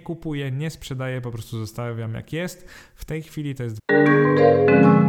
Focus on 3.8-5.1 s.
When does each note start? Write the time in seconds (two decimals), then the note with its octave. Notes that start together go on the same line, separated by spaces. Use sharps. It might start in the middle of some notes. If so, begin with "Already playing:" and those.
3.89 D3 G3 D4 G#4 A#4
4.06 G3 B3 C#6 G6 G#6
4.24 G#2 B4
4.37 G#4 A#4 C5 D5 F5
4.68 D3 F3 G#3 C4 C#4
4.83 G#5 C#6 E6